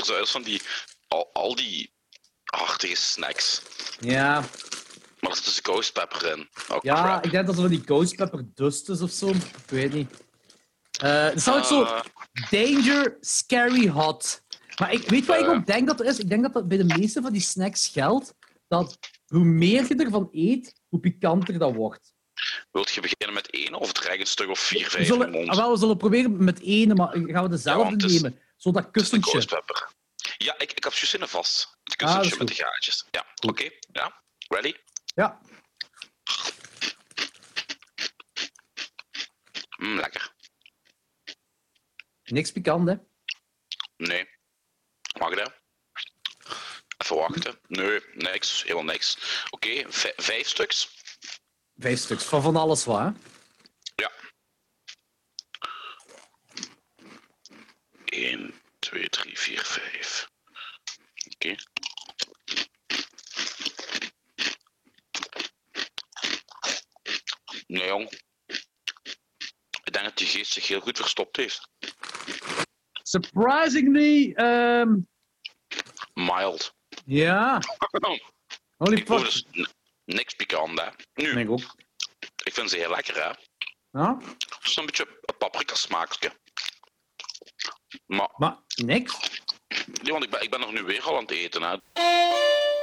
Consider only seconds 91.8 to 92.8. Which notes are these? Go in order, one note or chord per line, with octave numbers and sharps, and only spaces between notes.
F4
D5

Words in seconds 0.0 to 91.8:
er zo uit van die... Al, al die hartige snacks. Ja, Maar er zit dus ghost pepper in. Oh, ja crap. ik denk dat ze van die Ghost Pepper dust is of zo. Ik weet niet. Eh er staat ook zo Eh, Danger Scary Hot. Maar ik, weet wat ik Eh. ook denk dat er is? Ik denk dat dat bij de meeste van die snacks geldt. Dat hoe meer je ervan eet, hoe pikanter dat wordt. Wilt je beginnen met één of dreig een stuk of vier, We vijf in de zullen, ah, wel, we zullen proberen met ene, maar gaan we dezelfde Ja, is- nemen? Zo dat kussentje. Ja, ik, ik heb juist in vast. Het Ah, kussentje is met de gaatjes. Ja, oké. Ja, ready? Ja. Mm, lekker. Niks pikant, hè? Nee. Mag dat? Even wachten. Nee, niks. Helemaal niks. Oké, vij- vijf stuks. Vijf stuks van van alles wat, hè? Ja. 1, 2, 3, 4, 5. Oké. Nee, jong. Ik denk dat die geest zich heel goed verstopt heeft. Surprisingly, ehm Mild. ja. Holy fuck. Niks pikant, hè. Nu, Nee, ik ook. ik vind ze heel lekker, hè. Ja, Het is een beetje een paprika smaakje. Maar, maar niks. nee, want ik ben, ik ben er nu weer al aan het eten, hè.